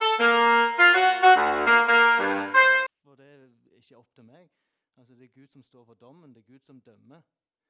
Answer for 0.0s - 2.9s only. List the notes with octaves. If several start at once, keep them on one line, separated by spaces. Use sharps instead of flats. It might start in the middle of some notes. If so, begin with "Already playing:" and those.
A4
A#3
F4
F#4
F#4
D2
A#3
A#3
G2
C5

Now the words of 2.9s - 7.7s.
for det er ikke opp til meg. Altså, Det er Gud som står for dommen, det er Gud som dømmer.